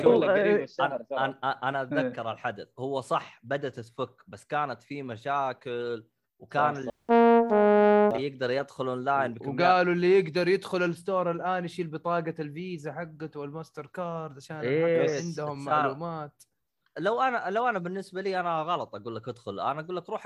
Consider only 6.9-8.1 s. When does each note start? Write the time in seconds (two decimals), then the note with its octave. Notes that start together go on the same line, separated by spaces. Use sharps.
7.10 A#3
7.51 G#3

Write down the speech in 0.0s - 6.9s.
أقول لك إيه،. أنا أنا أتذكر الحدث. هو صح بدأت تفك بس كانت في مشاكل وكان صح، صح.